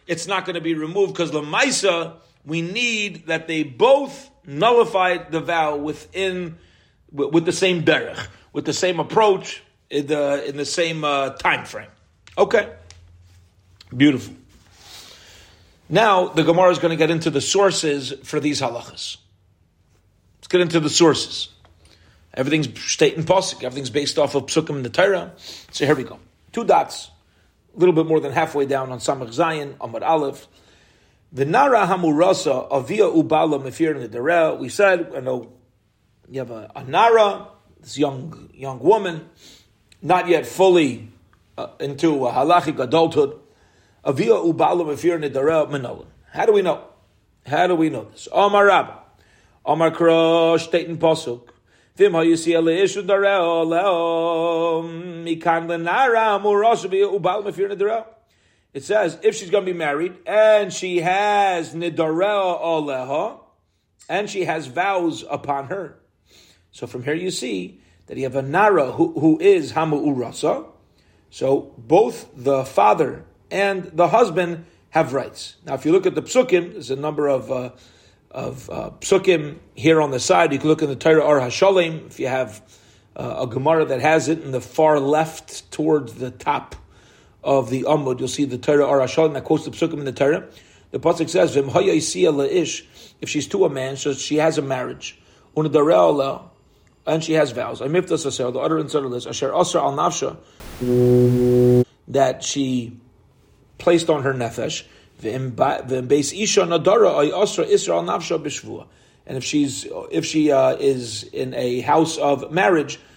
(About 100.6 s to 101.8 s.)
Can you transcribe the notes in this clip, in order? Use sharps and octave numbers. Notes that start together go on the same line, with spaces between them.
B2
B2